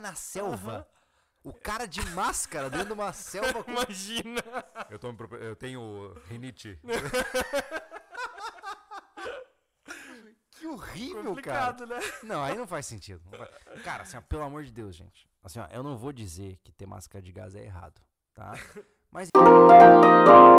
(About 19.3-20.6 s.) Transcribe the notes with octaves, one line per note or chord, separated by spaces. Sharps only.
F3 C4 D#4 G4
A#4
F5
F3 A#3 D#4 G5
D#5
G#3 C4 F4 D5